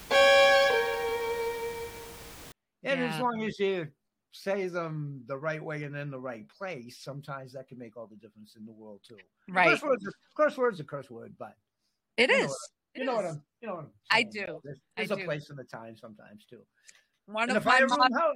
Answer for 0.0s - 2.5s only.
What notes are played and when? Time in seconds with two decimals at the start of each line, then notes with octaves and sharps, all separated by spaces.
0.11 C#5 G5
0.73 A#4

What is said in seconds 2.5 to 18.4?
And yeah. as long as you say them the right way and in the right place, sometimes that can make all the difference in the world too. Right. Curse word's a, curse word's a curse word, but it is. you know what I'm. You know what I'm. I do. There's, there's I a do. place and a time sometimes too. One in of a fire room house.